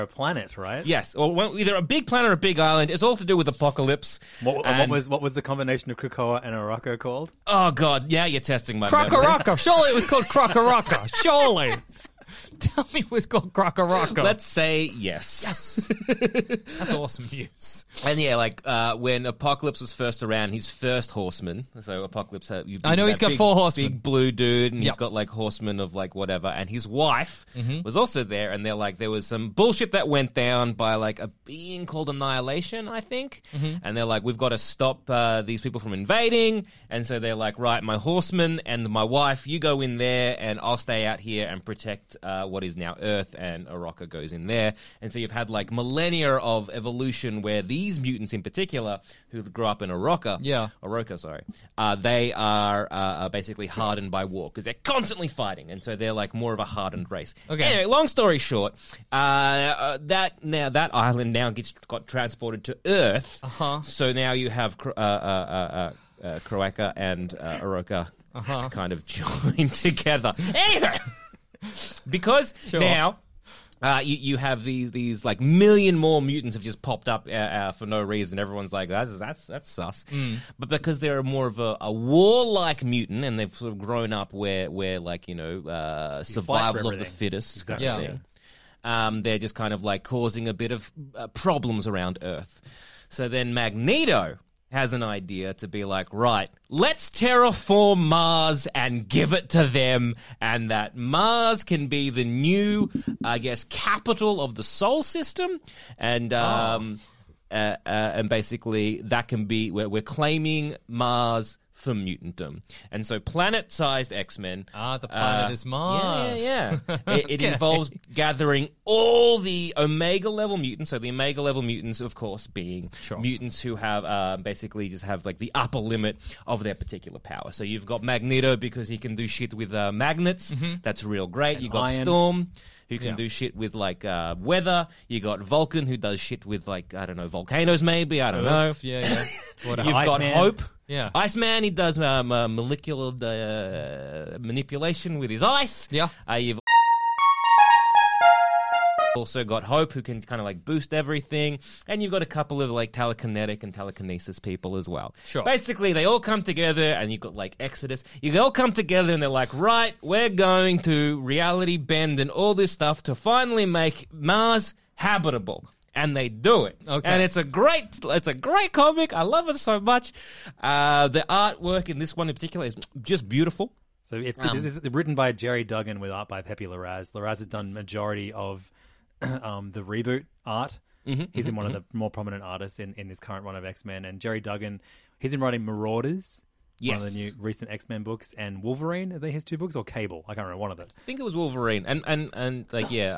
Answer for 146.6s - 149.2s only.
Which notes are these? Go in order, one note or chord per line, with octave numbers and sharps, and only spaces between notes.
A#5
C#6
A#5
G#5
A#5
G#5
F5
F5
D#5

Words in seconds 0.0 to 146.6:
a planet, right? Yes, or one- either a big planet or a big island. It's all to do with apocalypse. What, what was what was the combination of Krakoa and Morocco called? Oh god, yeah, you're testing my memory. Crocoroca. Surely it was called Crocoroca. Surely. Tell me it was called Crocoroca. Let's say yes. Yes. That's awesome news. And yeah, like uh, when Apocalypse was first around, his first horseman. So Apocalypse, had, you, I know he's got big- four horsemen. big blue dude, and he's Yep. Mm-hmm. got like horsemen of like whatever. And his wife was also there, and they're like there was some bullshit that went down by like a being called Annihilation, I think. Mm-hmm. And they're like, we've got to stop uh, these people from invading. And so they're like, right, my horseman and my wife, you go in there, and I'll stay out here and protect uh, what is now Earth. And Arakko goes in there, and so you've had like millennia of evolution where these mutants in particular, who grew up in Arakko, Yeah. Oroka, sorry, uh, they are, uh, are basically hardened by war because they're constantly fighting, and so they're like more of a hardened race. Okay. Anyway, long story short, uh, uh, that now that island now gets got transported to Earth. Uh-huh. So now you have uh, uh, uh, uh, uh, Krakoa and uh, Oroka Uh-huh. kind of joined together. Anyway, because Sure. now. Uh, you, you have these these like million more mutants have just popped up uh, uh, for no reason. Everyone's like, that's that's that's sus. Mm. But because they're more of a, a warlike mutant and they've sort of grown up where where like you know uh, survival of the fittest kind Exactly. of Yeah. thing. Um, they're just kind of like causing a bit of uh, problems around Earth. So then Magneto has an idea to be like, right, let's terraform Mars and give it to them, and that Mars can be the new, I guess, capital of the Sol system, and um, uh, uh, and basically that can be we're, we're claiming Mars. For mutantdom, and so planet-sized X-Men. Ah, the planet uh, is Mars. Yeah, yeah, yeah. it, it Okay. involves gathering all the Omega level mutants. So the Omega level mutants, of course, being mutants who have uh, basically just have like the upper limit of their particular power. So you've got Magneto because he can do shit with uh, magnets. That's real great. You got iron. Storm. Who can Yeah. do shit with like uh, weather? You got Vulcan, who does shit with like I don't know volcanoes, maybe I don't know. Yeah, yeah. You've got Iceman. Hope. Yeah. Iceman, he does um, uh, molecular uh, manipulation with his ice. Yeah. Uh, you've